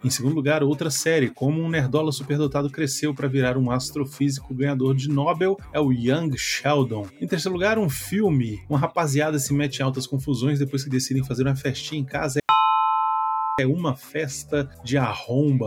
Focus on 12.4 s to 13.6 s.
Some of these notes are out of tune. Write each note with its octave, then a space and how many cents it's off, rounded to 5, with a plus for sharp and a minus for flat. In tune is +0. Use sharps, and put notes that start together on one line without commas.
A5 +0 C6 -10 E6 -5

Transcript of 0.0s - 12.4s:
Em segundo lugar, outra série, como um nerdola superdotado cresceu para virar um astrofísico ganhador de Nobel, é o Young Sheldon. Em terceiro lugar, um filme. Uma rapaziada se mete em altas confusões depois que decidem fazer uma festinha em casa.